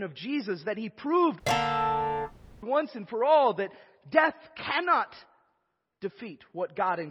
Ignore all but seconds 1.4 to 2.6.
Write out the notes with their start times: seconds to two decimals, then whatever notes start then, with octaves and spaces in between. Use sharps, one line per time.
1.46 D3 A#3 A4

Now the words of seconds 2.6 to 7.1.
once and for all that death cannot defeat what God in